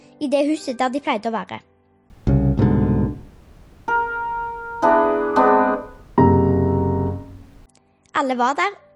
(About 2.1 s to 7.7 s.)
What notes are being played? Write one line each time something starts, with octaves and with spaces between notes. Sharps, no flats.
C2 C#3
C2 G#2 B2 D3
A#4
E3 B3 D4 G#4
G#3 B3 C4 D4
F#1 C3 A#5